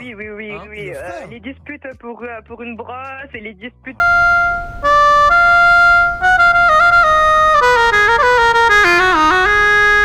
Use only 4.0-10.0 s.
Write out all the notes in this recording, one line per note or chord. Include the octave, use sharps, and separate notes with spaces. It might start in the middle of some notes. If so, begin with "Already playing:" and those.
Already playing: F5
D5
F5
F#5
F5
F5
D#5
F5
F5
D#5
D5
B4
A#4
G#4
A#4
D5
B4
A#4
A#4
G#4
F4
F#4
D#4
F#4
G#4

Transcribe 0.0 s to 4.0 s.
oui, oui, oui, Hein, oui. le euh, les disputes pour, euh, pour une brosse et les disputes